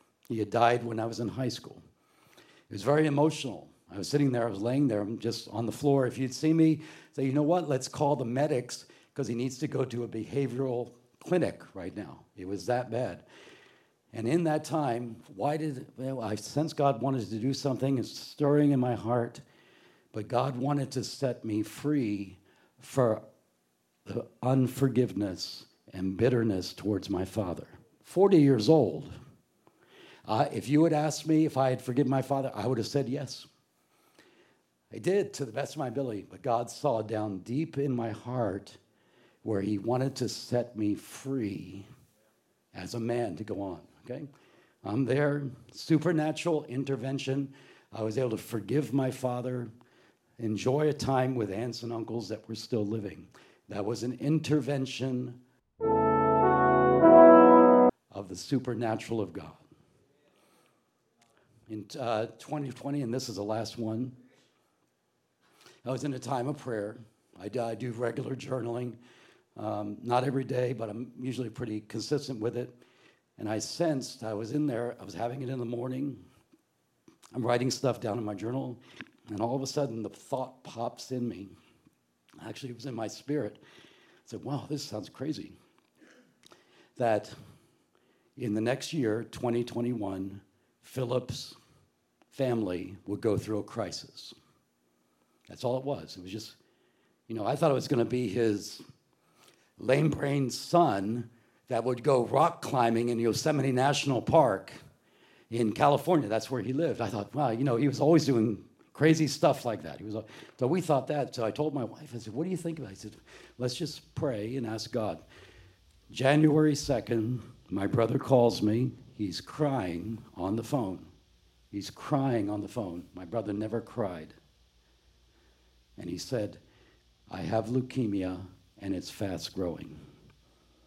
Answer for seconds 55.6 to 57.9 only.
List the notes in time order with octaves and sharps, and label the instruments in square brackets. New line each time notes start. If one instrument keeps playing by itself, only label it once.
[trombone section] E2 C#3 E3 A3 A4
F#4
G#2 F#3 B3 E4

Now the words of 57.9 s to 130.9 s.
of the supernatural of God. In uh, 2020, and this is the last one, I was in a time of prayer. I, I do regular journaling, um, not every day, but I'm usually pretty consistent with it. And I sensed I was in there, I was having it in the morning. I'm writing stuff down in my journal, and all of a sudden the thought pops in me. Actually, it was in my spirit. I said, Wow, this sounds crazy. That in the next year, 2021, Philip's family would go through a crisis. That's all it was. It was just, you know, I thought it was going to be his lame brain son that would go rock climbing in Yosemite National Park in California. That's where he lived. I thought, wow, you know, he was always doing crazy stuff like that. He was, so we thought that. So I told my wife, I said, what do you think of it? I said, let's just pray and ask God. January 2nd, my brother calls me. He's crying on the phone. He's crying on the phone. My brother never cried. And he said, I have leukemia and it's fast growing.